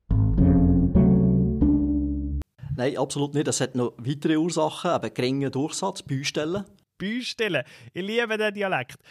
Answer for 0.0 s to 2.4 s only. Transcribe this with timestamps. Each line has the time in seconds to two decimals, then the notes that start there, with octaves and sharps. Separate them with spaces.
0.11 G#1
0.37 E1 F2 C#3
0.95 C#2 C3 F#3 A3
1.61 C#2 D4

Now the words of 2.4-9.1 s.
Nein, absolut nicht. Es hat noch weitere Ursachen, eben geringen Durchsatz, Baustellen. Baustellen. Ich liebe den Dialekt.